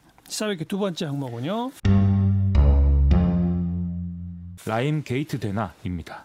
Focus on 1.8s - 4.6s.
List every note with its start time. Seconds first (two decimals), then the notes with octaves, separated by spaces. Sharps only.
1.85 G2
2.55 C#2
3.11 F2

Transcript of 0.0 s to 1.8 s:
시사회기 두 번째 항목은요.